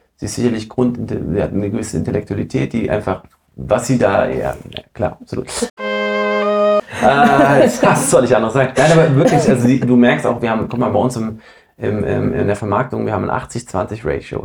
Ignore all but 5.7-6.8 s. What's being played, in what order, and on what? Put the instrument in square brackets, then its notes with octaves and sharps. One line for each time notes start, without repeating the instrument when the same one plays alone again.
[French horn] G#3 [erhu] C5
[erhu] D#5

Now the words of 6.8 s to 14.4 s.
äh, was soll ich anders sagen? Nein, aber wirklich, also du merkst auch, wir haben, guck mal, bei uns im, im, im, in der Vermarktung, wir haben ein 80-20-Ratio.